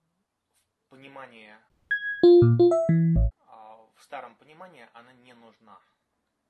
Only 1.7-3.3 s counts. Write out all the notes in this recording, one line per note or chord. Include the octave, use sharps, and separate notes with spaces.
G#6
F4
A#2
F4
E5
E3
A1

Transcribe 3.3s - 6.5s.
в старом понимании, она не нужна.